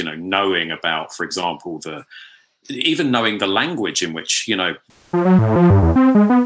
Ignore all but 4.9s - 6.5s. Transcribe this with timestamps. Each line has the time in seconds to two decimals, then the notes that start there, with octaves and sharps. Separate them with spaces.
5.13 F3
5.25 F#3
5.39 A2
5.56 F3
5.70 G2
5.82 E2
5.96 C4
6.15 G#3
6.30 B3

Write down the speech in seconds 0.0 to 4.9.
You know, knowing about, for example, the even knowing the language in which you know